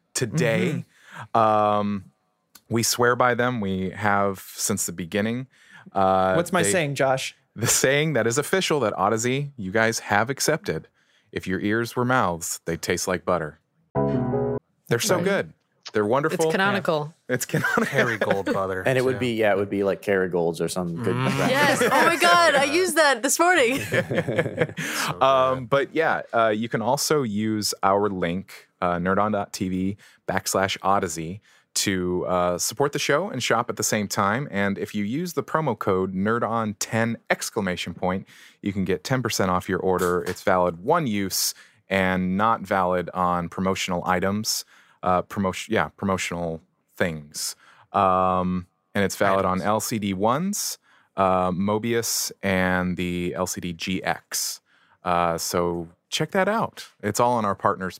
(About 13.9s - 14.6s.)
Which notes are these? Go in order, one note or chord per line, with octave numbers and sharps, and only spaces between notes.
C#2 B4 E5
B2
G#4 C#5